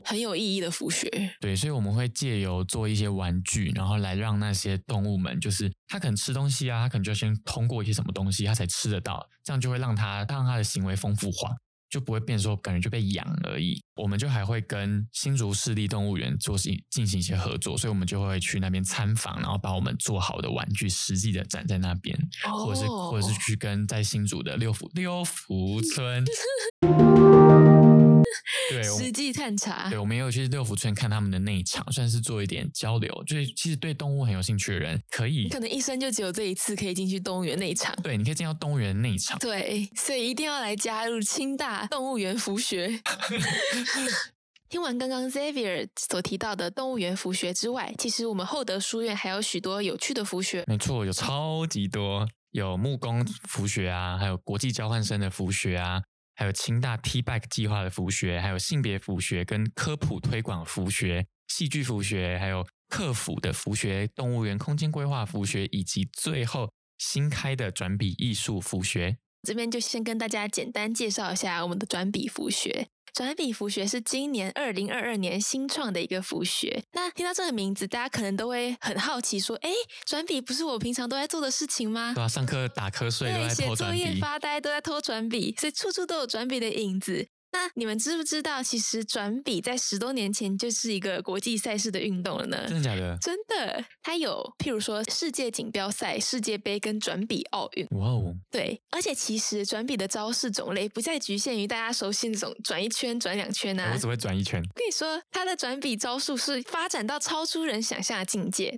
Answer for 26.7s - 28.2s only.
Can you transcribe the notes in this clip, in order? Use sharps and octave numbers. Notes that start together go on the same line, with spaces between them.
D#3 F4
A#3 G4
A#3 G4
D#3 A#4
D#3 D#5
A#3
A#3
D#3